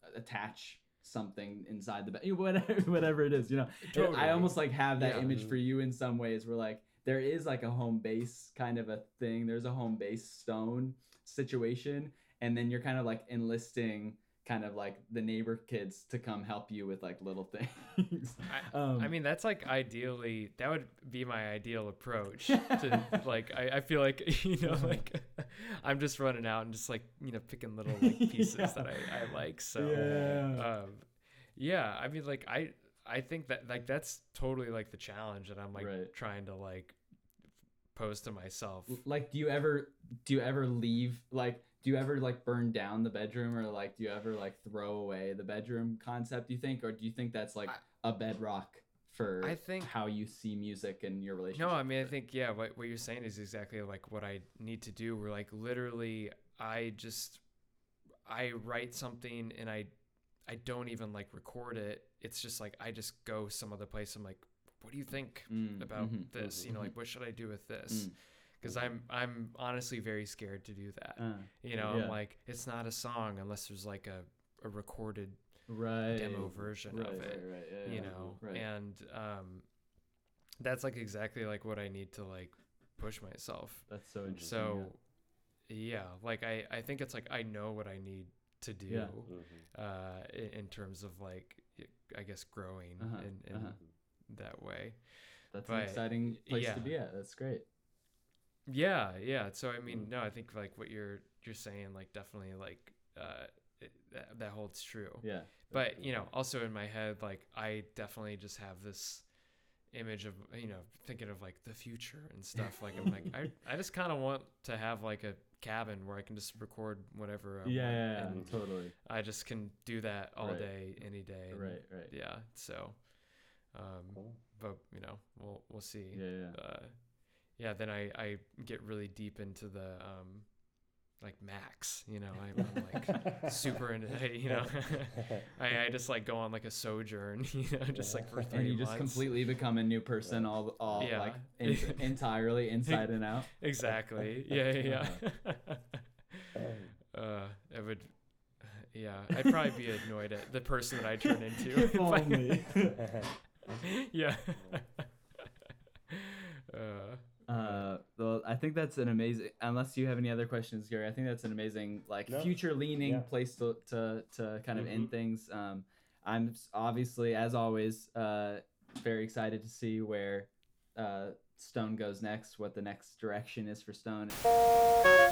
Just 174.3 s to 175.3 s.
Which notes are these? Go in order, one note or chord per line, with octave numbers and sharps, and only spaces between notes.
A#3
F#3 C#5
F4